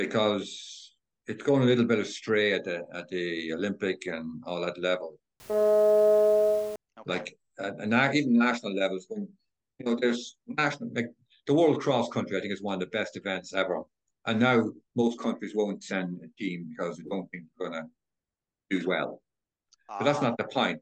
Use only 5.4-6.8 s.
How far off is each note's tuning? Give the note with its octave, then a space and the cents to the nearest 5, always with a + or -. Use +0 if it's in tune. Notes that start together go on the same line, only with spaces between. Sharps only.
G#3 +30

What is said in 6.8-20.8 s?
Okay. Like at, and even national levels, when you know there's national like the World Cross Country, I think is one of the best events ever. And now most countries won't send a team because they don't think they're going to do well. But that's Ah, not the point.